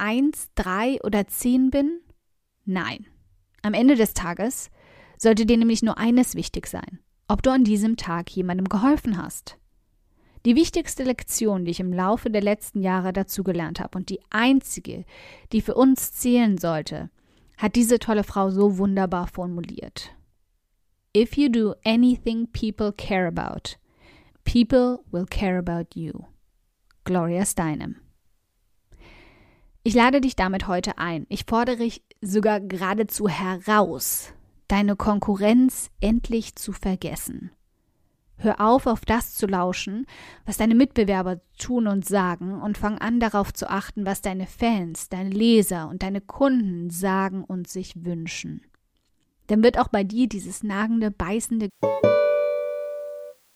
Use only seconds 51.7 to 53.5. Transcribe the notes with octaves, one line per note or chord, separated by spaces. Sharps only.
A4 C#5
B4 D5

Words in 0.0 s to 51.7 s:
1, 3 oder 10 bin? Nein. Am Ende des Tages sollte dir nämlich nur eines wichtig sein, ob du an diesem Tag jemandem geholfen hast. Die wichtigste Lektion, die ich im Laufe der letzten Jahre dazugelernt habe und die einzige, die für uns zählen sollte, hat diese tolle Frau so wunderbar formuliert. If you do anything people care about, people will care about you. Gloria Steinem. Ich lade dich damit heute ein. Ich fordere dich sogar geradezu heraus, deine Konkurrenz endlich zu vergessen. Hör auf, auf das zu lauschen, was deine Mitbewerber tun und sagen, und fang an darauf zu achten, was deine Fans, deine Leser und deine Kunden sagen und sich wünschen. Dann wird auch bei dir dieses nagende, beißende